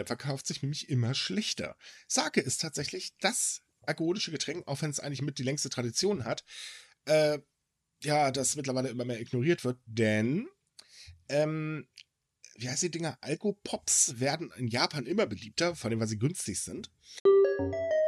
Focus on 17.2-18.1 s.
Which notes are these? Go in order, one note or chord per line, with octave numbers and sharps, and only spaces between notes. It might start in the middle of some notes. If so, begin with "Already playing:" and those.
G4
C#5
F#2
E5
D#5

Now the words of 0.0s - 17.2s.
Der verkauft sich nämlich immer schlechter. Sake ist tatsächlich das alkoholische Getränk, auch wenn es eigentlich mit die längste Tradition hat, äh, ja, das mittlerweile immer mehr ignoriert wird, denn ähm, wie heißt die Dinger? Alkopops werden in Japan immer beliebter, vor allem weil sie günstig sind.